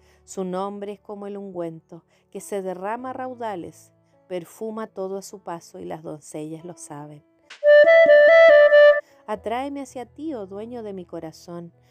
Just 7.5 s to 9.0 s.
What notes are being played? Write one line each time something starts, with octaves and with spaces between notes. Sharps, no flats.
D5
E5
D5
E5
D5
D5